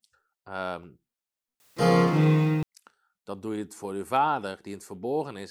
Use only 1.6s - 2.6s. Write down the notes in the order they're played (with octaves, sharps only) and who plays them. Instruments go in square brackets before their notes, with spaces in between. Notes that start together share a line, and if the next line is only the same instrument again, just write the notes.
[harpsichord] C#2 B2 A#3 F4 G#4 [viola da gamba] F3
[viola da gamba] D#3